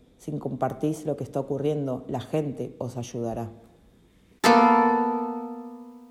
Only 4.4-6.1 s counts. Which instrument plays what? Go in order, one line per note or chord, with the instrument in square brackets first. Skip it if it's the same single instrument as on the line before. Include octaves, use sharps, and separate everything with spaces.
[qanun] A#3 B3 A4